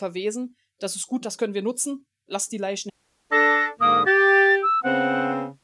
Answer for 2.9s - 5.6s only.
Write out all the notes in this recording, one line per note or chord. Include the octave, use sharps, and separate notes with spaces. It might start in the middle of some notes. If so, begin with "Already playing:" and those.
D4 A4 A#6
G#2 D3 A#3 D#6
G4 A6
E6
C#3 B3 C4 F#5